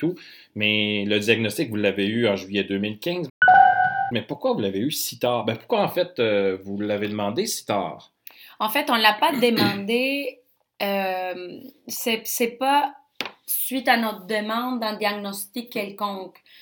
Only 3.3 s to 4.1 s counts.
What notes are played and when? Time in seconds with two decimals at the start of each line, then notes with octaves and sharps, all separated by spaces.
3.42 F#6
3.48 F#5
3.54 G5